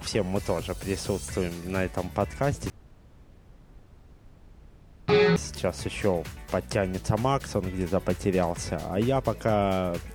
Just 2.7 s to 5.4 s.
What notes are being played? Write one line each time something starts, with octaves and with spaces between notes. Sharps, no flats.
F#3 G#4